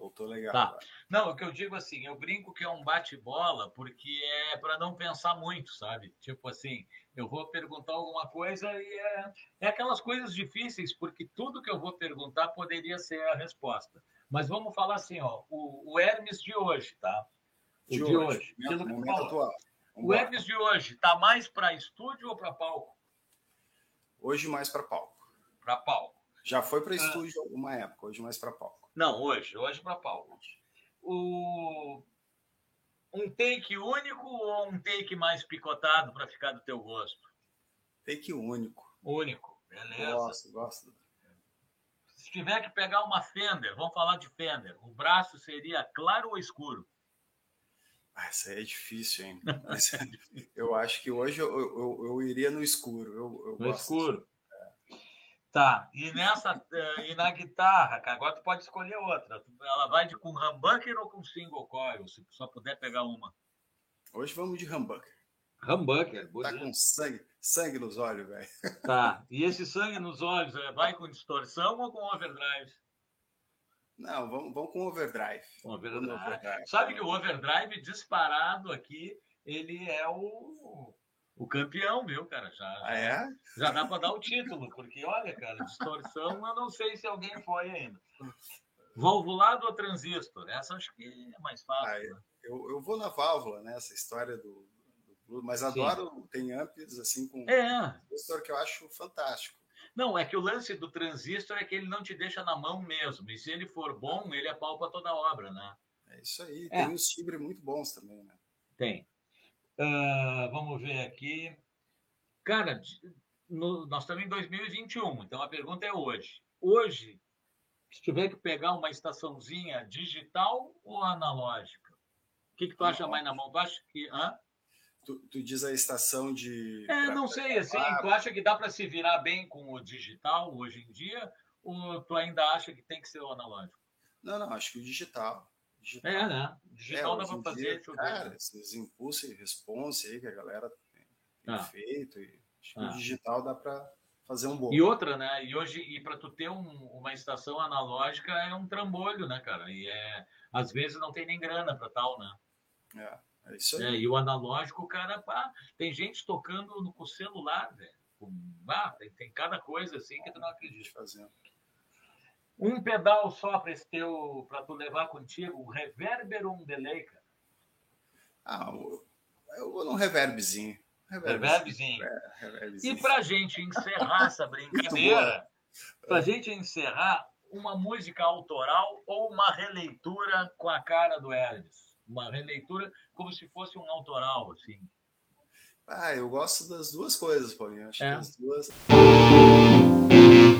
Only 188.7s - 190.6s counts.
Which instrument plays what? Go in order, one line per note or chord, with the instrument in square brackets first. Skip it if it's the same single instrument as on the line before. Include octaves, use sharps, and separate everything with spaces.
[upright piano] D#2 D3 G3 D4 A4 [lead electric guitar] A#2
[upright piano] D#2 D3 G3 D4 A4
G2 F3 C4 F4
[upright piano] G2 F3 C4 F4 [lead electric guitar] A#2
[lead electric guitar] A#2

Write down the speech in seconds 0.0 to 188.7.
voltou legal. Tá. Não, o que eu digo assim, eu brinco que é um bate-bola porque é para não pensar muito, sabe? Tipo assim, eu vou perguntar alguma coisa e é, é aquelas coisas difíceis, porque tudo que eu vou perguntar poderia ser a resposta. Mas vamos falar assim, ó, o, o Hermes de hoje, tá? O de, de hoje. hoje. Momento, momento atual. o Hermes de hoje tá mais para estúdio ou para palco? Hoje mais para palco. Para palco. Já foi para ah. estúdio uma época, hoje mais para palco. Não, hoje, hoje para Paulo. O... Um take único ou um take mais picotado para ficar do teu gosto? Take único. Único, beleza. Gosto, gosto. Se tiver que pegar uma Fender, vamos falar de Fender. O braço seria claro ou escuro? Ah, isso aí é difícil, hein? eu acho que hoje eu, eu, eu iria no escuro. Eu, eu no escuro. Tá, e nessa eh, e na guitarra, cara, agora tu pode escolher outra. Ela vai de com humbucker ou com single coil, se só puder pegar uma. Hoje vamos de humbucker. Humbucker, Tá com sangue, sangue nos olhos, velho. Tá. E esse sangue nos olhos é, vai com distorção ou com overdrive? Não, vamos, vamos com overdrive. overdrive. overdrive. Sabe que o overdrive disparado aqui, ele é o, o campeão, viu, cara? Já, ah, é? já dá para dar o título, porque olha, cara, distorção, eu não sei se alguém foi ainda. Valvulado ou transistor? Essa acho que é mais fácil. Ah, né? eu, eu vou na válvula, né? Essa história do, do mas adoro, Sim. tem amps assim com é. transistor que eu acho fantástico. Não, é que o lance do transistor é que ele não te deixa na mão mesmo. E se ele for bom, ele apalpa toda a obra, né? É isso aí. É. Tem uns timbres muito bons também, né? Tem. Uh, vamos ver aqui. Cara, no, nós estamos em 2021, então a pergunta é hoje. Hoje, se tiver que pegar uma estaçãozinha digital ou analógica? O que, que tu acha mais na mão? Tu acha que. Hã? Tu, tu diz a estação de. É, não sei, assim. Tu acha que dá para se virar bem com o digital hoje em dia? Ou tu ainda acha que tem que ser o analógico? Não, não, acho que o digital. Digital. É, né? Digital é, dá para fazer. Dia, cara, esses impulsos e response aí que a galera tem ah. feito. E acho que ah. o digital dá para fazer um bom. E outra, né? E hoje, e para tu ter um, uma estação analógica é um trambolho, né, cara? E é, às vezes não tem nem grana para tal, né? É, é isso aí. É, e o analógico, cara, pá, tem gente tocando no, com o celular, velho. Ah, tem, tem cada coisa assim que tu não acredita. Fazendo. Um pedal só para teu, para tu levar contigo, um reverber ou um delay, cara? Ah, eu, eu vou num reverbzinho. Reverbzinho. É, reverbzinho. E para gente encerrar essa brincadeira, para gente encerrar, uma música autoral ou uma releitura com a cara do Elvis? Uma releitura como se fosse um autoral, assim. Ah, eu gosto das duas coisas, Paulinho. Acho é, que as duas,